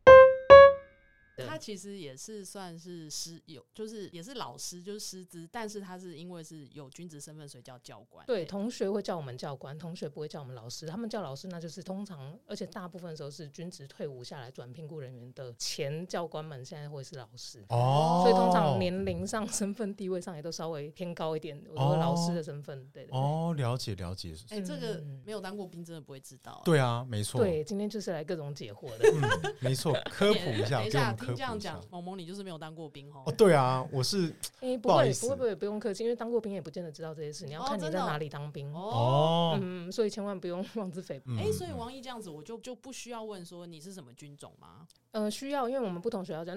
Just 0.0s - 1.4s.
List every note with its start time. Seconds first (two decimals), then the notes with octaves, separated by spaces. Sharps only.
0.07 C5
0.50 C#5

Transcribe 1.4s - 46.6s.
所以他其实也是算是师有，就是也是老师，就是师资，但是他是因为是有军职身份，所以叫教官。对，同学会叫我们教官，同学不会叫我们老师。他们叫老师，那就是通常，而且大部分时候是军职退伍下来转评估人员的前教官们，现在会是老师。哦，所以通常年龄上、身份地位上也都稍微会偏高一点，我说老师的身份，对哦，了解了解。哎，这个没有当过兵真的不会知道。对啊，没错。对，今天就是来各种解惑的。没错， 科普一下。等一下，听这样讲，萌萌你就是没有当过兵哦。哦，对啊，我是。哎，不会，不会，不会，不用客气，因为当过兵也不见得知道这些事。你要看你在哪里当兵哦。嗯，所以千万不用妄自菲薄。哎，所以王毅这样子，我就就不需要问说你是什么军种吗？呃，需要，因为我们不同学校讲。